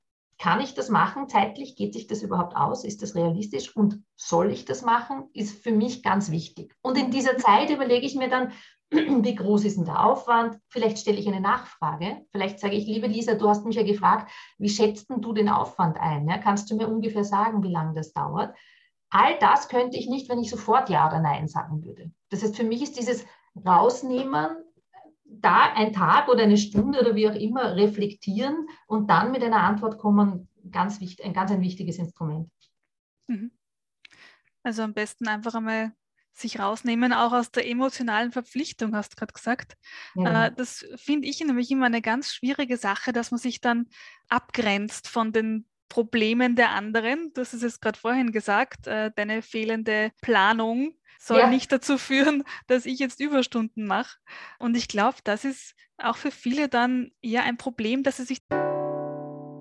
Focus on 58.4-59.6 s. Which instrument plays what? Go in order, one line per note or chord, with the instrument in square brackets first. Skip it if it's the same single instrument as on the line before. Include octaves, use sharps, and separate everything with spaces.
[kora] D3 C4 E4 F#4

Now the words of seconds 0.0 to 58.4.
kann ich das machen zeitlich? Geht sich das überhaupt aus? Ist das realistisch? Und soll ich das machen? Ist für mich ganz wichtig. Und in dieser Zeit überlege ich mir dann, wie groß ist denn der Aufwand? Vielleicht stelle ich eine Nachfrage. Vielleicht sage ich, liebe Lisa, du hast mich ja gefragt, wie schätzt du den Aufwand ein? Ja, kannst du mir ungefähr sagen, wie lange das dauert? All das könnte ich nicht, wenn ich sofort Ja oder Nein sagen würde. Das heißt, für mich ist dieses Rausnehmen da ein Tag oder eine Stunde oder wie auch immer reflektieren und dann mit einer Antwort kommen, ganz wichtig, ein ganz ein wichtiges Instrument. Mhm. Also am besten einfach einmal sich rausnehmen, auch aus der emotionalen Verpflichtung, hast du gerade gesagt. Ja. Äh, das finde ich nämlich immer eine ganz schwierige Sache, dass man sich dann abgrenzt von den Problemen der anderen. Du hast es jetzt gerade vorhin gesagt, äh, deine fehlende Planung soll ja. nicht dazu führen, dass ich jetzt Überstunden mache. Und ich glaube, das ist auch für viele dann eher ein Problem, dass sie sich